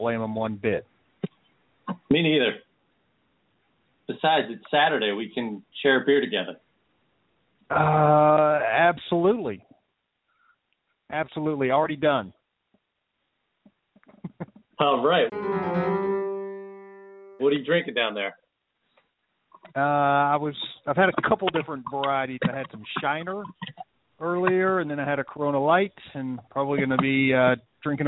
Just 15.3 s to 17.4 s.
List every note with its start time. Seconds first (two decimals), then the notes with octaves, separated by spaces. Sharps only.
15.32 G#3
15.42 G3
15.52 F#3
15.63 F3
15.74 F#3
15.83 G3
16.03 G3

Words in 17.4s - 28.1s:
What are you drinking down there? Uh, I was I've had a couple different varieties. I had some Shiner earlier, and then I had a Corona Light, and probably going to be uh, drinking